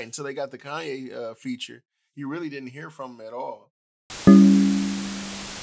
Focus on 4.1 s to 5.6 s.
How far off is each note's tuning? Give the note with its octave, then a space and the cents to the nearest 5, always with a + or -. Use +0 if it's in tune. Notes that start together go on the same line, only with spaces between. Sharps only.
G3 +15 C#4 +0 E4 +0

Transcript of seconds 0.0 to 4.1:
Until they got the Kanye uh, feature, you really didn't hear from him at all.